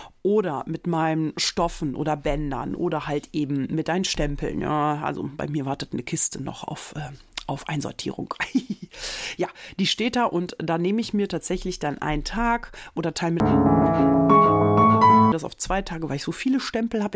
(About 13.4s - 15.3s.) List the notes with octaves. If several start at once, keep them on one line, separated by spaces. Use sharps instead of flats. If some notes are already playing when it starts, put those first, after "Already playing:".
Already playing: D2 G#2
C#3
E3
E3
C#3
E3
G#3 C#6
G#2
G#2
A2 C#6
A3
B5
A2